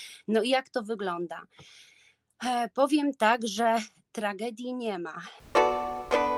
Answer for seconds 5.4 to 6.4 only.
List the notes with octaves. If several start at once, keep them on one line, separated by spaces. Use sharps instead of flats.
B3 F#4 A4 D5
D3 B3 D4 B4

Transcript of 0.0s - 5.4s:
No i jak to wygląda? E, powiem tak, że tragedii nie ma.